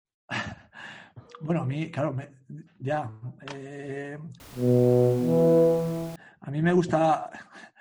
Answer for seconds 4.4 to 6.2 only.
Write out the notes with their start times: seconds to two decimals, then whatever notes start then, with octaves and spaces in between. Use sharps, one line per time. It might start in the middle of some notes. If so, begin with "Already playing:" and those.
4.55 B2
5.22 E3